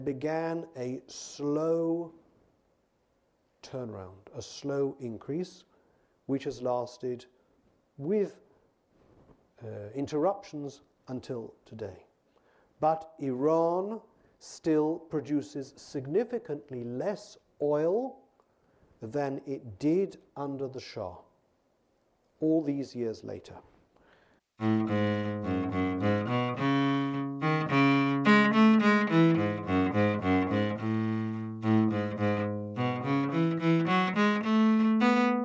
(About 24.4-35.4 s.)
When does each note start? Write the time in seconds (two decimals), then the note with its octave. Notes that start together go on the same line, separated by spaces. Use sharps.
24.60 A2
24.88 G#2
25.44 F#2
25.72 F#2
26.01 G#2
26.29 B2
26.57 C#3
27.41 D#3
27.69 C#3
28.25 G#3
28.54 A3
28.81 G#3
29.10 E3
29.38 G#2
29.66 F#2
29.94 G#2
30.22 F#2
30.50 G#2
30.79 A2
31.63 A2
31.92 G#2
32.19 G#2
32.76 B2
33.04 C#3
33.32 E3
33.60 E3
33.88 F#3
34.16 G#3
34.44 A3
35.01 B3